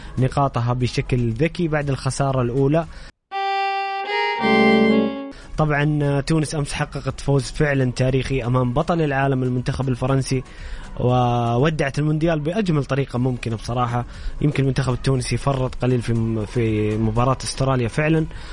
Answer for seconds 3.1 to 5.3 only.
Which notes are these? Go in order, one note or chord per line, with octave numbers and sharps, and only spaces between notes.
G4
G#4 A#4
C#2 G3 A3 G4 C6
C#4